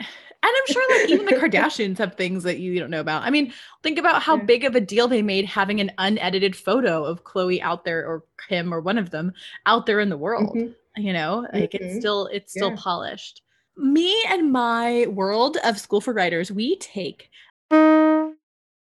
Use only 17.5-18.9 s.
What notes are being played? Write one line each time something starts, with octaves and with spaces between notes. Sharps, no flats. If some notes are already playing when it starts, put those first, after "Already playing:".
D#4